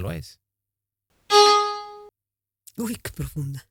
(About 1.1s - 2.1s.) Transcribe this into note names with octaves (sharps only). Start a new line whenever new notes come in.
G#4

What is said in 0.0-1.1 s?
lo es?